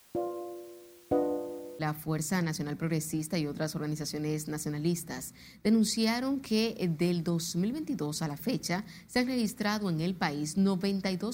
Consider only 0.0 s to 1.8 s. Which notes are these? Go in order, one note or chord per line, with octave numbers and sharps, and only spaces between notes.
F4 B4 D5 F5
D4 F4 B4 D#5 F#5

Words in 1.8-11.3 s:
la Fuerza Nacional Progresista y otras organizaciones nacionalistas denunciaron que del 2022 a la fecha se han registrado en el país 92